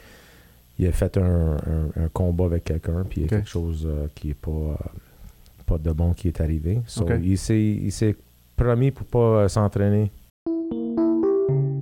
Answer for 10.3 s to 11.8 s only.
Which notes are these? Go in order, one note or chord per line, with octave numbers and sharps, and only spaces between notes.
E4
A#3
E4
G4
C#3